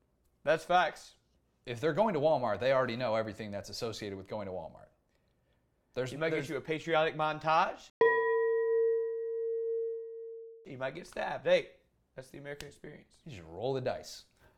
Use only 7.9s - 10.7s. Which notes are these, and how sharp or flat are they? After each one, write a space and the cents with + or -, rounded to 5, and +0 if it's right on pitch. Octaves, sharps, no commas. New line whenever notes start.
A#4 -40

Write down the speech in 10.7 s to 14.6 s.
You might get stabbed. Hey, that's the American experience. You just roll the dice.